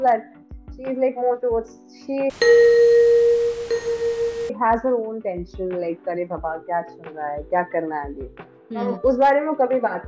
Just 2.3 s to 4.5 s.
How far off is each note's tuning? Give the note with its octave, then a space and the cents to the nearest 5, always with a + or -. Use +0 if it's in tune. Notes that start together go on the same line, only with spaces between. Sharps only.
A#4 +15
A#4 -5